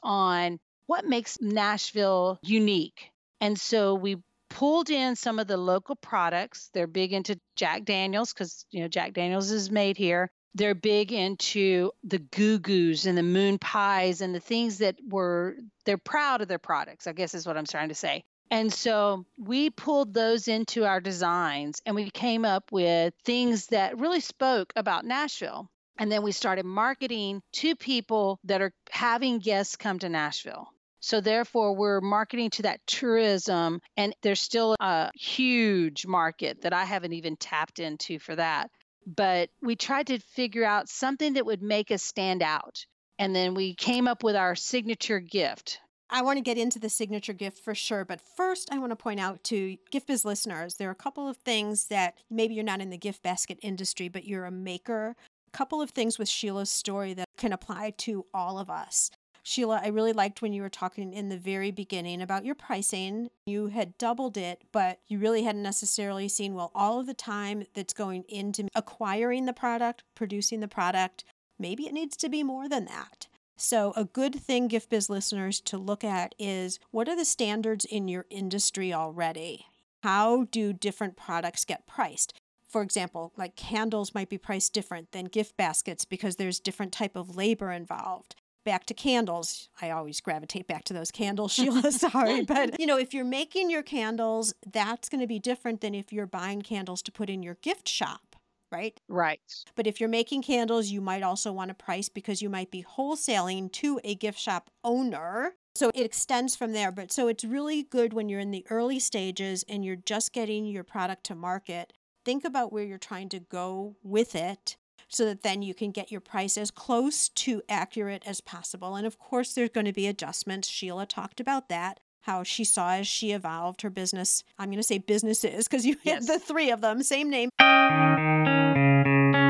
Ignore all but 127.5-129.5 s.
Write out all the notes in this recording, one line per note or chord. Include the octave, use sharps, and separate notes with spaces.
C#4 D#5 G5
D#3
D#3
C#4
C#3
C#3
C#4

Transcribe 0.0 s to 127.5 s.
on what makes Nashville unique. And so we pulled in some of the local products. They're big into Jack Daniels because, you know, Jack Daniels is made here. They're big into the goo goos and the moon pies and the things that were, they're proud of their products, I guess is what I'm trying to say. And so we pulled those into our designs and we came up with things that really spoke about Nashville. And then we started marketing to people that are having guests come to Nashville. So therefore, we're marketing to that tourism, and there's still a huge market that I haven't even tapped into for that. But we tried to figure out something that would make us stand out. And then we came up with our signature gift. I want to get into the signature gift for sure, but first I want to point out to Gift Biz listeners there are a couple of things that maybe you're not in the gift basket industry, but you're a maker. A couple of things with Sheila's story that can apply to all of us. Sheila, I really liked when you were talking in the very beginning about your pricing. You had doubled it, but you really hadn't necessarily seen, well, all of the time that's going into acquiring the product, producing the product, maybe it needs to be more than that. So, a good thing, Gift Biz listeners, to look at is what are the standards in your industry already? How do different products get priced? For example, like candles might be priced different than gift baskets because there's different type of labor involved back to candles. I always gravitate back to those candles, Sheila. Sorry. But, you know, if you're making your candles, that's going to be different than if you're buying candles to put in your gift shop, right? Right. But if you're making candles, you might also want to price because you might be wholesaling to a gift shop owner. So it extends from there. But so it's really good when you're in the early stages and you're just getting your product to market. Think about where you're trying to go with it so that then you can get your price as close to accurate as possible. And of course, there's going to be adjustments. Sheila talked about that. How she saw as she evolved her business. I'm going to say businesses because you Yes. had the three of them, same name,